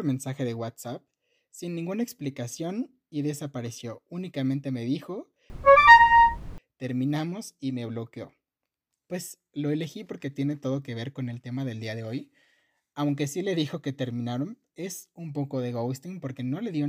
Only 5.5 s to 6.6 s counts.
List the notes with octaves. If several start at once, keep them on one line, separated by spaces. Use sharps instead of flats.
C#5
D6
A#5
A#5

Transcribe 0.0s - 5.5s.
mensaje de WhatsApp sin ninguna explicación y desapareció. Únicamente me dijo,